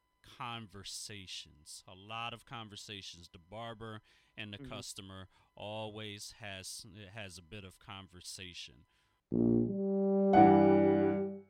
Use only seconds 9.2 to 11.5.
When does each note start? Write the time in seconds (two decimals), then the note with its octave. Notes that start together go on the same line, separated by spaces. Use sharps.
9.31 A#1
9.68 G3
10.33 G2 E3 F#5